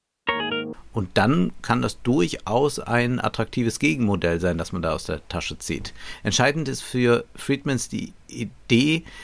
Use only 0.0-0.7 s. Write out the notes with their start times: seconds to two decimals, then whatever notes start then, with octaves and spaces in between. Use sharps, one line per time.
0.29 G#2 D#3 A#3 A#4 C#5
0.40 G#4
0.52 A#4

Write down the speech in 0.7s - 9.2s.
und dann kann das durchaus ein attraktives Gegenmodell sein, das man da aus der Tasche zieht. Entscheidend ist für Friedmans die Idee,